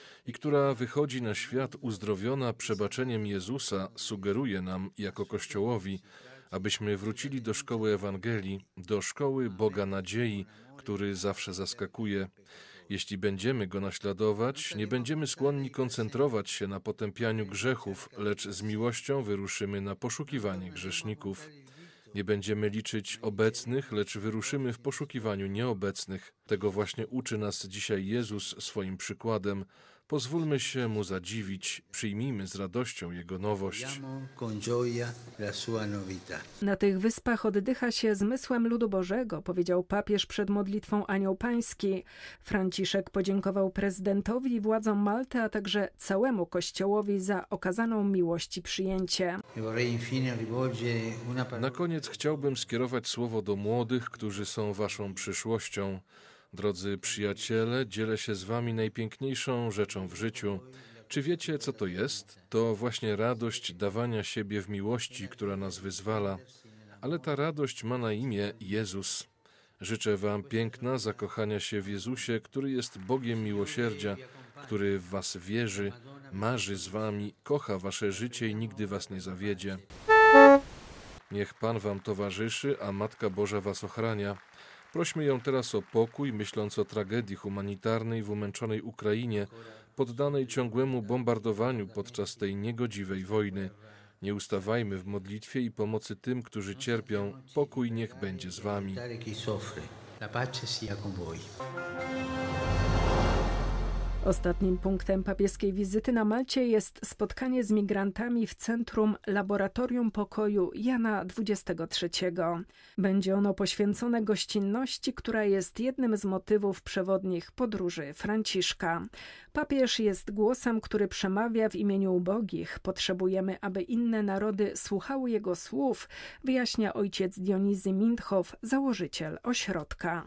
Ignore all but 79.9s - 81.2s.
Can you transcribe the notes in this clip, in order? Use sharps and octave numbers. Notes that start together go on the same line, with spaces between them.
A4
C#4